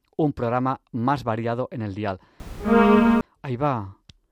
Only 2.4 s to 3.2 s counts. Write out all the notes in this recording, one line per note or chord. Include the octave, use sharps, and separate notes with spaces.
G#3 A#3